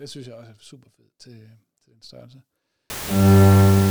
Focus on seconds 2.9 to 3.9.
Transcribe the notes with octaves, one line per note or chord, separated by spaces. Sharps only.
G2 G3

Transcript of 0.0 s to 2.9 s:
Det synes jeg også er super fedt til, til den størrelse.